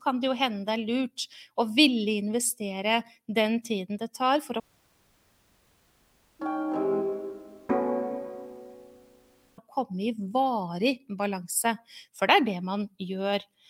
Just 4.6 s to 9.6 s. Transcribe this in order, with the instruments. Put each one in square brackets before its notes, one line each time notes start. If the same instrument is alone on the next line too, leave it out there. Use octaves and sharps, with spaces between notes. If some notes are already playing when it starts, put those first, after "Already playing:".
[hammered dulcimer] C#4 G5 [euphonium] D#4
[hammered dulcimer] C3 E3 G#3
[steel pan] A3 B3 C#4 F#4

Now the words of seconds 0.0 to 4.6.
kan det jo hende det er lurt å ville investere den tiden det tar for